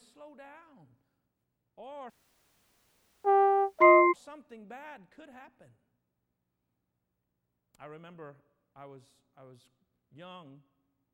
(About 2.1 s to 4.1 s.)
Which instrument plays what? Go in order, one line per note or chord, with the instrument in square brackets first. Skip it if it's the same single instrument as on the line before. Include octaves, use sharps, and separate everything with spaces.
[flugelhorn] G4
[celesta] F4 C6 C7 [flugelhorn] D#5